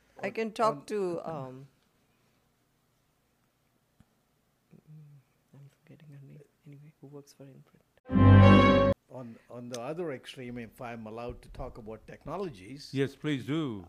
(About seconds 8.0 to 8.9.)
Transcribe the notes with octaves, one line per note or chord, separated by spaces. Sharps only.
G1 G2 G3 C4
C#5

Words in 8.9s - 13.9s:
on on the other extreme, if I'm allowed to talk about technologies, Yes, please do.